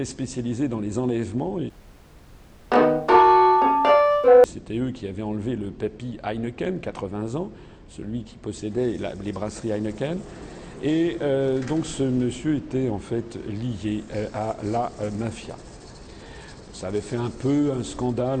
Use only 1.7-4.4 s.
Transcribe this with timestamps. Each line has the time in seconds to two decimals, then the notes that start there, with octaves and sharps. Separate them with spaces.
2.72 D#3 A#3 B3
3.09 E4 F#4 A#4 A5 D6
3.62 C#4
3.85 D5 F5
4.24 C4 B4 F#5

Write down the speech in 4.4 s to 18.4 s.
c'était eux qui avaient enlevé le papy Heineken, 80 ans, celui qui possédait les brasseries Heineken. Et donc ce monsieur était en fait lié à la mafia. Ça avait fait un peu un scandale